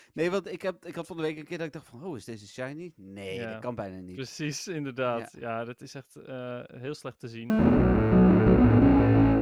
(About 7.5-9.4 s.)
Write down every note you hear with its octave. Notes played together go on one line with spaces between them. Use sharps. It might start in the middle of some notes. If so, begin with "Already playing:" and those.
Already playing: A3
E2 B2
B1
A2
B1 F#3
A2
B1 F#3
B3
A2
B3
B1 C#4
A2
A1